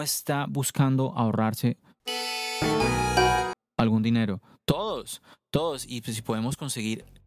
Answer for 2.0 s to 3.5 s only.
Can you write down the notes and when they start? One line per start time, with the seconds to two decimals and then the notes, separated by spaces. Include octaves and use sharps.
2.08 B3 A4 F#7
2.62 D#3 G3 A3
2.80 B1 B2 B3 G#4 A#4 G#5
3.17 F#4 B5 G6 D7